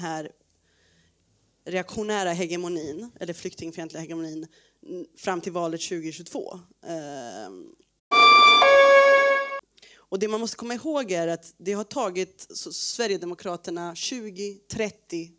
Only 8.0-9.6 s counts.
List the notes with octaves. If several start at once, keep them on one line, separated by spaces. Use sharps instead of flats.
D6
C#5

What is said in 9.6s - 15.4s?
och det man måste komma ihåg är att det har tagit Sverigedemokraterna 20-30